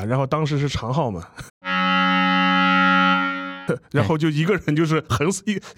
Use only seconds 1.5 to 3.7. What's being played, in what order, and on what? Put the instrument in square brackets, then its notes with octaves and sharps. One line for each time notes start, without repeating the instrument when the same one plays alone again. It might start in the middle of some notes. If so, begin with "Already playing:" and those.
[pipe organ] F#3 C#4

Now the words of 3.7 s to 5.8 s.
然后就一个人就是横一